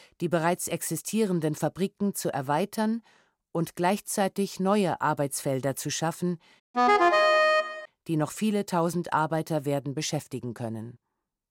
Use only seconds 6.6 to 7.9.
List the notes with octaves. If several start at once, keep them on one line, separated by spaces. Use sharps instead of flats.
B3
G#4
F4
D#5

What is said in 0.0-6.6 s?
die bereits existierenden Fabriken zu erweitern und gleichzeitig neue Arbeitsfelder zu schaffen,